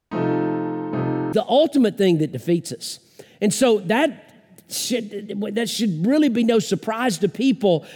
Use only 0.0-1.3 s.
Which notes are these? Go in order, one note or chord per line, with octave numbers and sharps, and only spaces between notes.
C3 F3 A3 D#4
C3 F3 A3 D#4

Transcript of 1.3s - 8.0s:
the ultimate thing that defeats us. And so that should, that should really be no surprise to people